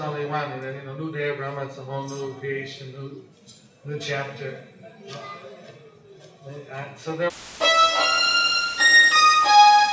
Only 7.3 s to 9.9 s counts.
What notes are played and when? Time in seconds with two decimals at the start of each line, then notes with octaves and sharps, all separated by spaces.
7.61 E5
7.99 F6
8.79 A#6
9.13 D#6
9.45 G#5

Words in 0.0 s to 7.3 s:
only one, and then in a new day of Brahma it's a whole new creation, new, new chapter. Uh, so there